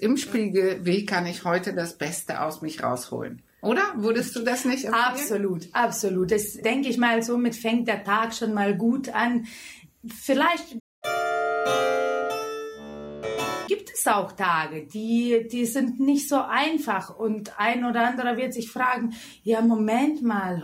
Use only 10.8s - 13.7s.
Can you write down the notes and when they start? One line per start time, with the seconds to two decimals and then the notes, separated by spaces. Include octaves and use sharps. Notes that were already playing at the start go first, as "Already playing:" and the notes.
11.04 D3 F#4 D5 D#5 F5
11.66 C4 G4 G#4
12.30 A4
12.72 D2
13.23 E2 A2
13.38 F3 D4 E4 F#4 A4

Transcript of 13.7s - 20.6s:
gibt es auch Tage, die, die sind nicht so einfach und ein oder andere wird sich fragen, ja, Moment mal,